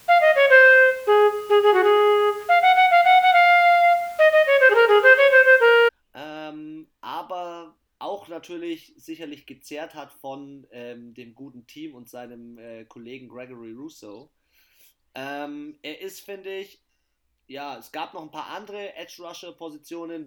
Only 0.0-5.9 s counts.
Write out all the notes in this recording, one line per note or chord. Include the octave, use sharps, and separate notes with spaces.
F5
D#5
C#5
C5
G#4
G#4
G#4
F#4
G#4
F5
F#5
F#5
F5
F#5
F#5
F5
D#5
D#5
C#5
C5
G#4
A#4
G#4
C5
C#5
C5
C5
A#4